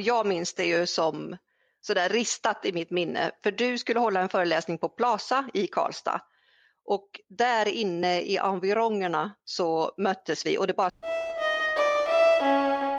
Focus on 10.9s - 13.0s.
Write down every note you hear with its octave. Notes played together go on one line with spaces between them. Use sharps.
E5
D#5
D5
E5
C#4